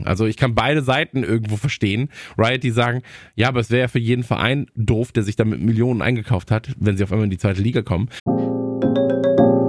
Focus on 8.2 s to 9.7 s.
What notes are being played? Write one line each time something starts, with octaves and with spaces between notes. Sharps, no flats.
A#2 F3 G#3 C4 G4
A#2 F3 G#3 C4 G4 C5
C#5
C5
C#5
A#2 F3 G#3 C4 G4 C#5